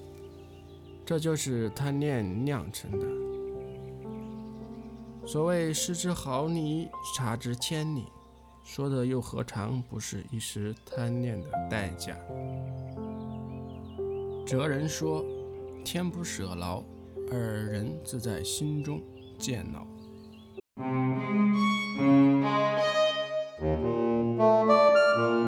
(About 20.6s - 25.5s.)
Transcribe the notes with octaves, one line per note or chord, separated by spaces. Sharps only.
C3
G#3
C#6
C#3
G#3
D#5
D#2
A#2
A3
D5
F6
A#2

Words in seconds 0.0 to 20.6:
这就是贪念酿成的。所谓“失之毫厘，差之千里”，说的又何尝不是一时贪念的代价？哲人说：“天不舍劳。”而人自在心中渐老。